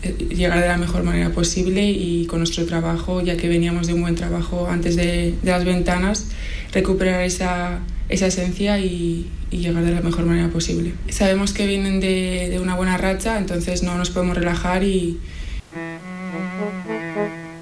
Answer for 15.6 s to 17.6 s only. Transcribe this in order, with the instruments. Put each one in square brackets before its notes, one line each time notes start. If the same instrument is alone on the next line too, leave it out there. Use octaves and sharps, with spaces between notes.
[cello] E3
F#3
[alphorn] E3
G#3
[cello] E3 [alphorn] A3
[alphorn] G#3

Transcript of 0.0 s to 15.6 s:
llegar de la mejor manera posible y con nuestro trabajo, ya que veníamos de un buen trabajo antes de, las ventanas, recuperar esa, esa esencia y, llegar de la mejor manera posible. Sabemos que vienen de, de, una buena racha, entonces no nos podemos relajar y,